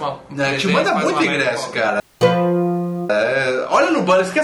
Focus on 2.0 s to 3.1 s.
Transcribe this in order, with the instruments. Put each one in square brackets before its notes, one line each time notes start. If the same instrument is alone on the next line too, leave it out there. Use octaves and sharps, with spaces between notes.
[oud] F3 B4